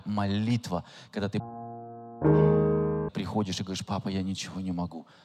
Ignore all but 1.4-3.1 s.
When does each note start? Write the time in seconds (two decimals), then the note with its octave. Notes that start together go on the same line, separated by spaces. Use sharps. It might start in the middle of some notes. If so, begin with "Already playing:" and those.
Already playing: A#2
2.21 D#2 D#3 G#3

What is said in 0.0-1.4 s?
молитва, когда ты